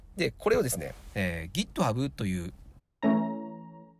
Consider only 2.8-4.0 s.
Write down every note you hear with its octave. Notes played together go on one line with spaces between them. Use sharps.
E3 A3 C#4 A#5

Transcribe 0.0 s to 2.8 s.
で、これをですね、えー、GitHub という、